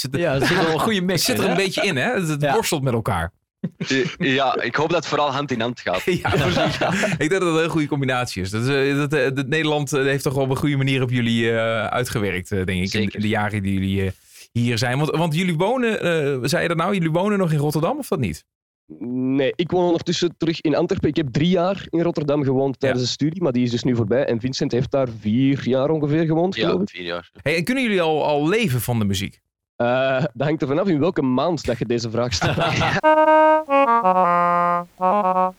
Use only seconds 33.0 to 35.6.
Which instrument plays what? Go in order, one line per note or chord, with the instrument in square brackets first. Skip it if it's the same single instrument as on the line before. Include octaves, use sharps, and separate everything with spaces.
[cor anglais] D#4
D#4
D#4
C#4
A#3
F#3
F#3
F3
F#3
G#3
F#3
F#3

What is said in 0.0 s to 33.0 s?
Zit er, Ja, er zit wel een goede mix zit er in, een beetje in, hè? Het, het Ja. worstelt met elkaar. Ja, ik hoop dat het vooral hand in hand gaat. Ja, precies. Ik denk dat het een hele goede combinatie is. Dat, is, eh, dat, dat Nederland heeft toch wel op een goede manier op jullie eh, uitgewerkt, eh, denk ik, in, Zeker. in de jaren die jullie eh, hier zijn. Want, want jullie wonen, eh, zei je dat nou, jullie wonen nog in Rotterdam of dat niet? Nee, ik woon ondertussen terug in Antwerpen. Ik heb drie jaar in Rotterdam gewoond tijdens de studie, maar die is dus nu voorbij. En Vincent heeft daar vier jaar ongeveer gewoond, geloof Ja, ik. vier jaar. Hey, en kunnen jullie al, al leven van de muziek? Eh, dat hangt er vanaf in welke maand dat je deze vraag stelt.